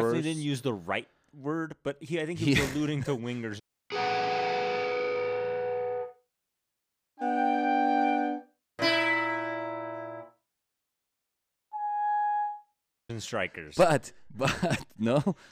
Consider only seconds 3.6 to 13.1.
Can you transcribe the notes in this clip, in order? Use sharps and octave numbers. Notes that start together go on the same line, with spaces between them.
G#4 A4 B4 F#5
B3 D4 G5
A#2 E4
G#5